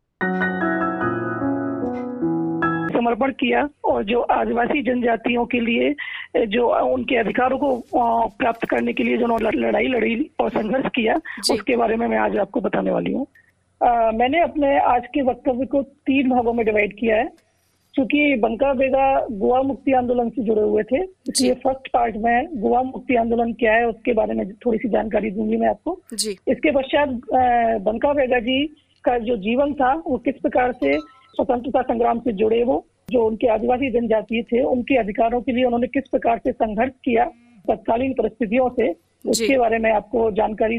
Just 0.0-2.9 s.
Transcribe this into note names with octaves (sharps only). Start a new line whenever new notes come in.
F#3 F#6 A#6
F#6 A#6
E4 E6 G#6
E6 G#6
A#2 D#6 F#6
C#4
B3
E3
E3 E6 G#6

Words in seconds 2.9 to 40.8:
समर्पण किया और जो आदिवासी जनजातियों के लिए जो उनके अधिकारों को प्राप्त करने के लिए जो उन्होंने लड़ाई लड़ी और संघर्ष किया उसके बारे में मैं आज आपको बताने वाली हूँ। मैंने अपने आज के वक्तव्य को तीन भागों में डिवाइड किया है। क्योंकि बंका बेगा गोवा मुक्ति आंदोलन से जुड़े हुए थे इसलिए फ़र्स्ट पार्ट में गोवा मुक्ति आंदोलन क्या है उसके बारे में थोड़ी सी जानकारी दूँगी मैं आपको। जी। इसके पश्चात बंका बेगा जी का जो जीवन था वो किस प्रकार से स्वतंत्रता संग्राम से जुड़े वो जो उनके आदिवासी जनजाति थे उनके अधिकारों के लिए उन्होंने किस प्रकार से संघर्ष किया तत्कालीन परिस्थितियों से उसके बारे में आपको जानकारी